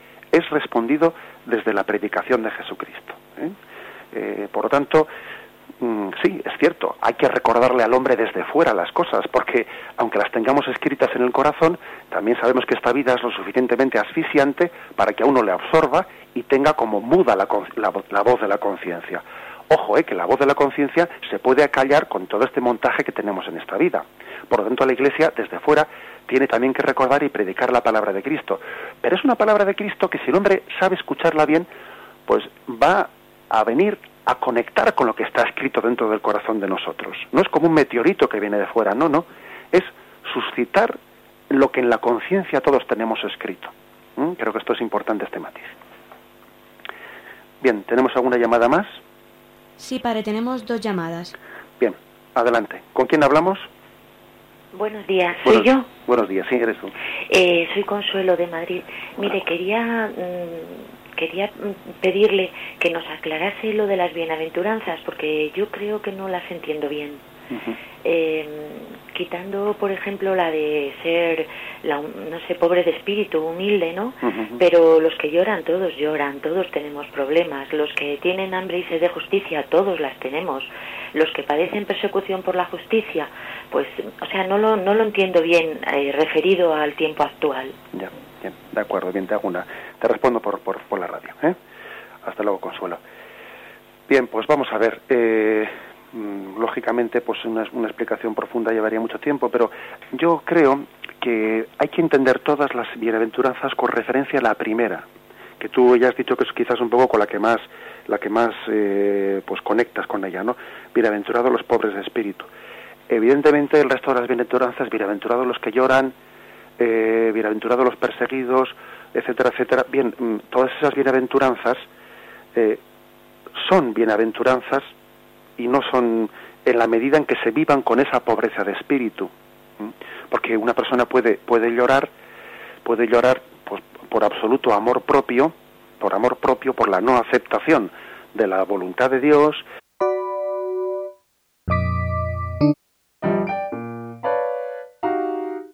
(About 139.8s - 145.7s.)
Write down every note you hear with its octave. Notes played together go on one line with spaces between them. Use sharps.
F#4 D5 B5
F2 A#2 D#5 D6 B6
D3 D4 D#4
G1 F3 G3 D5 D#5
D5 G5 D7
A#2
B4 C#5 D5 F5 A5 B5
D#4 F#4 G4 F5 A#5